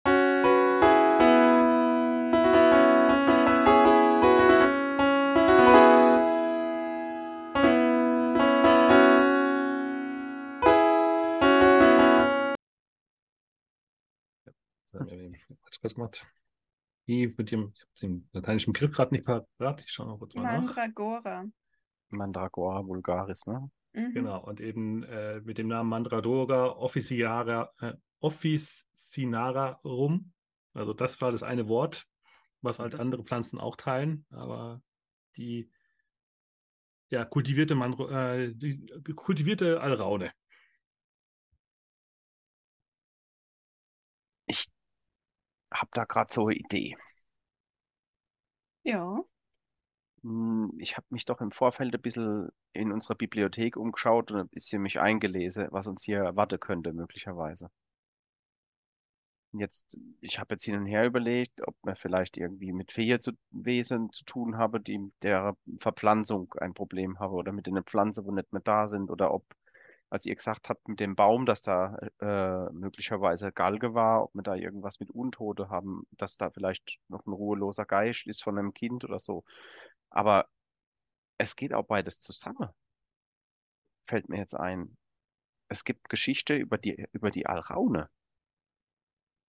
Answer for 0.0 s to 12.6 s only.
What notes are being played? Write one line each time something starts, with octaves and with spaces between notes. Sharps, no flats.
C#4 F#4
F#4 B4
E4 G#4
B3 E4
E4
F#4
B3 E4
C#4
C#4
B3 E4
B4 E5
G#4 C#5
E4 G#4
F#4 B4
F#4
E4
C#4
C#4
E4
F#4
B3 E4
B4
E4 G#4
C#4
B3 E4
E4
C#4
B3 E4
C#4 F#4
B4
E4 G#4
C#4 F#4
C#4 F#4
B3 E4
C#4
C#4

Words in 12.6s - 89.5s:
Die mit dem, ich habe den lateinischen Begriff gerade nicht parat, ich schaue noch kurz mal nach. Mandragora. Mandragora vulgaris, ne? Mhm. Genau, und eben äh, mit dem Namen Mandradora officinara, äh, officinarum. Also das war das eine Wort, was halt andere Pflanzen auch teilen, aber die ja, kultivierte Mandro, äh, die kultivierte Alraune. Ich habe da gerade so eine Idee. Ja. Hm, Ich habe mich doch im Vorfeld ein bisschen in unserer Bibliothek umgeschaut und ein bisschen mich eingelesen, was uns hier erwarten könnte, möglicherweise. Jetzt, ich habe jetzt hin und her überlegt, ob man vielleicht irgendwie mit Feenwesen zu tun habe, die mit der Verpflanzung ein Problem haben oder mit den Pflanzen, wo nicht mehr da sind, oder ob, als ihr gesagt habt, mit dem Baum, dass da äh, möglicherweise Galge war, ob wir da irgendwas mit Untote haben, dass da vielleicht noch ein ruheloser Geist ist von einem Kind oder so. Aber es geht auch beides zusammen, fällt mir jetzt ein. Es gibt Geschichte über die, über die Alraune.